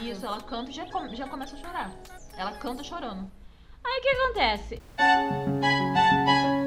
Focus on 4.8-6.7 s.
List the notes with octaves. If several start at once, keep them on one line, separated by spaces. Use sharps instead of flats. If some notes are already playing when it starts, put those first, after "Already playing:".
C#4 F#5 A5
G#4
C#3
C#3
C#4 G#5 B5
F#3
C#3 F#5 A5
C#3
C#4 G#5 B5
C#4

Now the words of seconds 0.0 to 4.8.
Isso, ela canta e já, já começa a chorar. Ela canta chorando. Aí o que acontece?